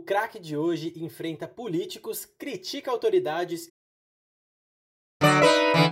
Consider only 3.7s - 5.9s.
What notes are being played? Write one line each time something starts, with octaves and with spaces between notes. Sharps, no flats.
D3 F#3 D5
D#4 B4 E5
D3 E3